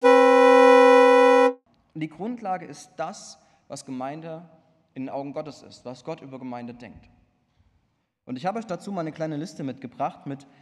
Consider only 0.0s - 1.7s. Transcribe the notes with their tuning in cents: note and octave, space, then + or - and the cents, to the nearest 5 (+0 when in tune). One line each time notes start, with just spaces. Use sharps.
C4 +30 B4 +0